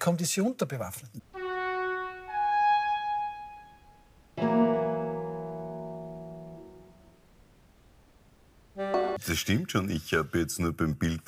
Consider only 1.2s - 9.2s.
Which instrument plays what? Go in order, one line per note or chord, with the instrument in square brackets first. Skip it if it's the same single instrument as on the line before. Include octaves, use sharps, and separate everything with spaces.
[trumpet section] F#4
G#5
[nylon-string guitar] E3 F#3 A#3
[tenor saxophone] G3
[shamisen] F#4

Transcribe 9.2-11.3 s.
Das stimmt schon. Ich habe jetzt nur beim Bild